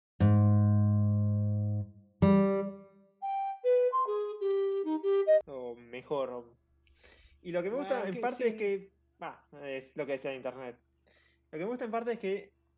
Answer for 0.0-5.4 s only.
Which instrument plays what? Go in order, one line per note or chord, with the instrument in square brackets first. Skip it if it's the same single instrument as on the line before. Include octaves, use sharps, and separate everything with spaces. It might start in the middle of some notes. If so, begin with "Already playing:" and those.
[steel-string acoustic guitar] G#2
G3
[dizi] G5
B4
C6
G#4
G4
D#4
G4
D#5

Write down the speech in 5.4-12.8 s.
O mejor. o- Y lo que me gusta Ah, en parte sí. es que. Va, es lo que decía en internet. Lo que me gusta en parte es que